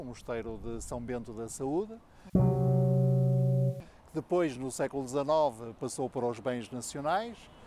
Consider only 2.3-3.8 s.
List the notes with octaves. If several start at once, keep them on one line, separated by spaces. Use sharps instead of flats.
C3 F#3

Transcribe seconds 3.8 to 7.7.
depois, no século XIX, passou para os bens nacionais,